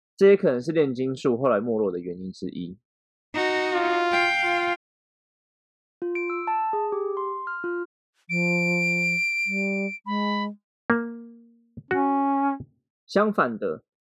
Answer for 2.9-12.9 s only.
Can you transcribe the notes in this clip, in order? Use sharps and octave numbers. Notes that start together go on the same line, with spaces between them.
D#4 F#4
F4
F5 G5
F4
F4
D7
E6
A5
G#4
G4
C6
F6
F4
F3 D7
G3
G#3 B5
A#3
C#4 F#4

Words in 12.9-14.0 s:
相反的，